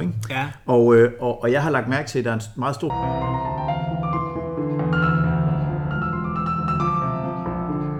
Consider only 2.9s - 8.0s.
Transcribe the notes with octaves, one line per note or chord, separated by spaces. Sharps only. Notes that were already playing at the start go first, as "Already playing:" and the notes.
Already playing: C2 E3 A#5
C3
C3 C6
A#5
D2 A5
G5
E2 F5
E3
D6
E3 C6
E3
D3
E2
F6
D2 E6
D2
F1
F3
E1 F6
E6
F3 C6
D6
E1 E6
E6
D2
E6
F3 D6
C3
F3
A#1
D3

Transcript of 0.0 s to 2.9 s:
Ikke? Ja. Og, øh, og, og jeg har lagt mærke til, at der er en meget stor